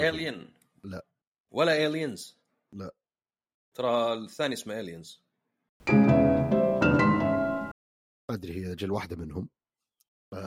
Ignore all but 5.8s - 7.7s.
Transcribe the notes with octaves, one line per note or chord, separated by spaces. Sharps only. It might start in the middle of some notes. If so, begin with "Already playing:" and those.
C#3 G#3 G#4 D7
E2 C#3 E5
G3 C5 E5
F1 E2 D3 F6 E7
G#2 D#3 C6 B6
C#4 E5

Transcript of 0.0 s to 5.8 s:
Alien لا. ولا Aliens لا. ترى الثاني اسمه الينز